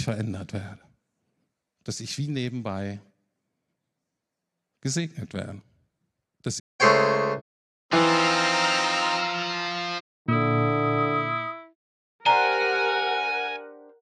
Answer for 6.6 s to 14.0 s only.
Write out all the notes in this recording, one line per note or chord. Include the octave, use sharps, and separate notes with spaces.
C#2 A3 G#4 C5 C#5 G5
E3 F3 C4 D#4 F4 A#5 E6 F6
A#2 D3 E4 D#6
D4 G4 A#4 C5 F#5 G#5 A#5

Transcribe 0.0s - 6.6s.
verändert werde. Dass ich wie nebenbei gesegnet werde. Dass